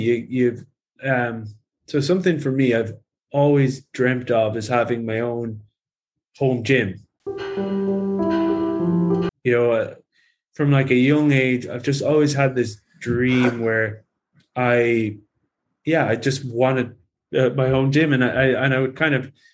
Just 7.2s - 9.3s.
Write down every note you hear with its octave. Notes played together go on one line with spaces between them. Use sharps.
G4
G3
G3
E4
G4
F3
G4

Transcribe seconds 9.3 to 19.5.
You know, uh, from like a young age, I've just always had this dream where I, yeah, I just wanted uh, my own gym, and I and I would kind of